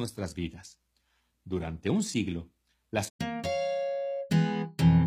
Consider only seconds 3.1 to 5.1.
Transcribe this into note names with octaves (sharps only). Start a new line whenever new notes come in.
A#3
C#5 F5
E3 G#3 B3
F2 B2 E3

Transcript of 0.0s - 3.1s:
nuestras vidas. Durante un siglo, las